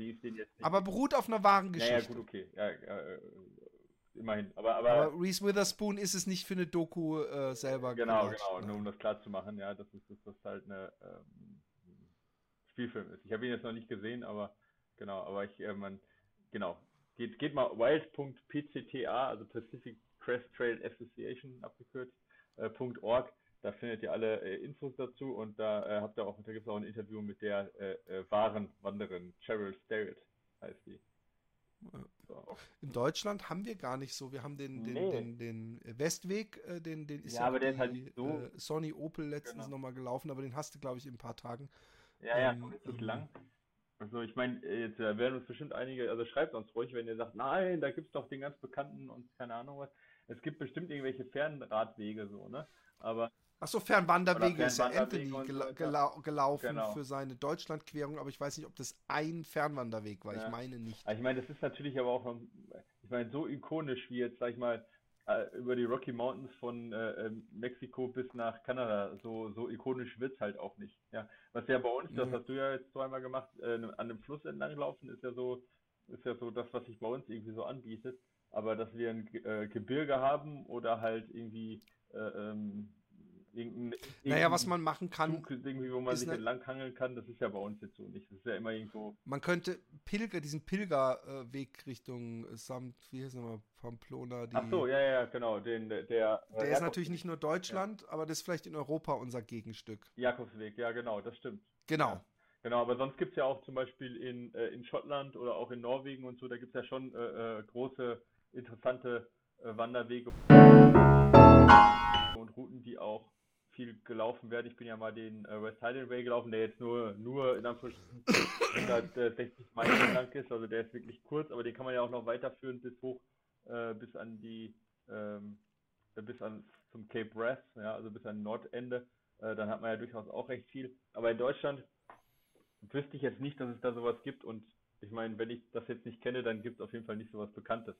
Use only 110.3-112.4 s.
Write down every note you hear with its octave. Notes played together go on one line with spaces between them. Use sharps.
D3 E3 A3 B3 C#4
C#2
E1 B3 C#4 E4 A5 E6
G#5 A#5 C6 C#6 F6 F#6
F#7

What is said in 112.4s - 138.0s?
und Routen, die auch viel gelaufen werden. Ich bin ja mal den äh, West Highland Way gelaufen, der jetzt nur, nur in Anführungsstrichen 160 Meilen lang ist. Also der ist wirklich kurz, aber den kann man ja auch noch weiterführen bis hoch, äh, bis an die, ähm, bis an zum Cape Brass, ja, also bis an Nordende. Äh, dann hat man ja durchaus auch recht viel. Aber in Deutschland wüsste ich jetzt nicht, dass es da sowas gibt und ich meine, wenn ich das jetzt nicht kenne, dann gibt es auf jeden Fall nicht sowas Bekanntes.